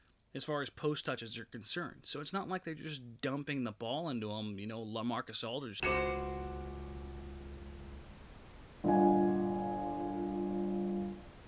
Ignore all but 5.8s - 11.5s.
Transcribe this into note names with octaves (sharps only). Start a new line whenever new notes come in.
C#2 F#4 C5 D6 C#7 E7
G1 A#2 D#5 F#5 G#5